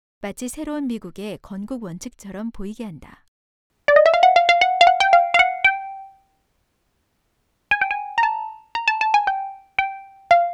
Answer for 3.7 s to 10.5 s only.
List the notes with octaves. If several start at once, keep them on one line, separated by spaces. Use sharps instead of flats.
D5
D#5
E5
F5
F#5
F5
F5
F#5
F5
F#5
G5
F5
F5
F#5
G5
G#5
G5
G#5
A#5
A5
A#5
A5
A5
G#5
G5
G5
F5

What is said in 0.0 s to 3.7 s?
마치 새로운 미국의 건국 원칙처럼 보이게 한다.